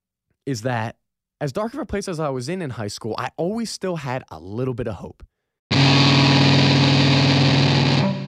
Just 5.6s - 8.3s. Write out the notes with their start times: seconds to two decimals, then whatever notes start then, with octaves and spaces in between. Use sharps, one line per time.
5.71 G2 C#3